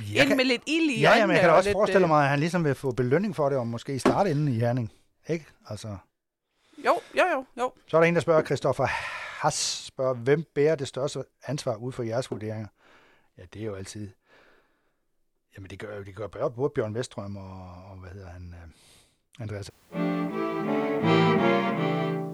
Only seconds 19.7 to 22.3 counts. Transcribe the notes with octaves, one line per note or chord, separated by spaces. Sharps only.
F3 A3 D4 G4
E3 A3 E4 G4
D3 A3 C#4
A2 E3 A#3 E4 G4
C#3 G3 A#3 C#4 F4
E3 A3 D4 G4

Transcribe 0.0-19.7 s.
ind kan, med lidt ild i Ja, ja men jeg kan da også lidt, forestille mig, at han ligesom vil få belønning for det, og måske starte inden i Herning. Ikke? Altså. Jo, jo, jo, jo. Så er der en, der spørger, Christoffer Haas spørger, hvem bærer det største ansvar ud for jeres vurderinger? Ja, det er jo altid... Jamen, det gør, det gør både Bjørn Vestrøm og, og hvad hedder han, uh, Andreas